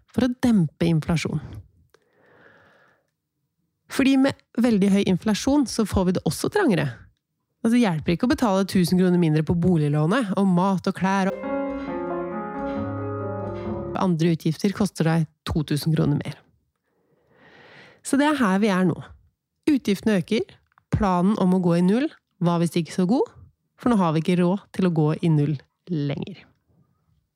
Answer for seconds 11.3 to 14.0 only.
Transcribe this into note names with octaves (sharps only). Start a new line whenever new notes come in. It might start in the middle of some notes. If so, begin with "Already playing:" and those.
Already playing: G3 C5
C#4
C4
F3
F4
G#3
C#4
G#2
G#4
G3
F3
C#2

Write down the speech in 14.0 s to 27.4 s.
og andre utgifter koster deg 2000 kroner mer. Så det er her vi er nå. Utgiftene øker, planen om å gå i null var visst ikke så god, for nå har vi ikke råd til å gå i null lenger.